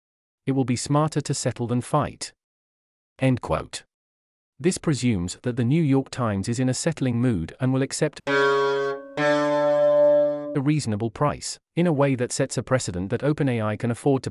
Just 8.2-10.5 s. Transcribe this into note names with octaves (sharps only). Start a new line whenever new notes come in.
C#3
D3